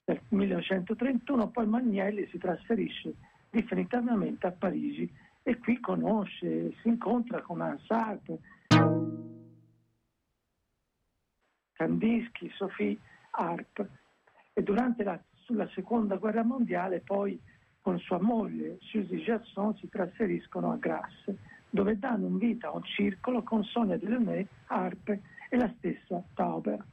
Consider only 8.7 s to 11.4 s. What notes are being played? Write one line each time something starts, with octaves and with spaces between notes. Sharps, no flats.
A#2 E3 D#4